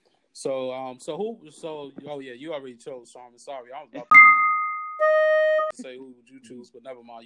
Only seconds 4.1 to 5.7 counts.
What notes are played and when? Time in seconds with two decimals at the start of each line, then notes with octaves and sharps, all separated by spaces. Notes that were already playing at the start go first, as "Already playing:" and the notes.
4.11 D#6 C7
5.01 D#5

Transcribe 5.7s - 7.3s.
to say who would you choose but never mind.